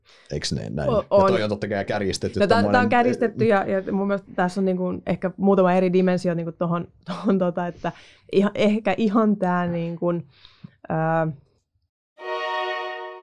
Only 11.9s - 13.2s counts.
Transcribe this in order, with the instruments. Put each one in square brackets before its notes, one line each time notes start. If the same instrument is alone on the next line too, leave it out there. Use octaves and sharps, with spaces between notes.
[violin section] F#4 A#4 D#5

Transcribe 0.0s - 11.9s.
eikö ne näin? On. Ja toi on totta kai kärjistetty. No, tämä on kärjistetty, ja, ja mun mielestä tässä on niin kuin ehkä muutama eri dimensio niin kuin tohon, tohon tota, että ihan, ehkä ihan tämä niin kuin, ää,